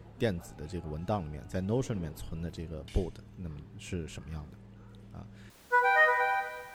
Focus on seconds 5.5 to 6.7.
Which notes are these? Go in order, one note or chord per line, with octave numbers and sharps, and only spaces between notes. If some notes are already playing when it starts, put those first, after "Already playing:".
B4
G5
D#5
B4
G5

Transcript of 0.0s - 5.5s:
电子的这个文档里面，在 Notion 里面存的这个 board，那么是什么样的啊？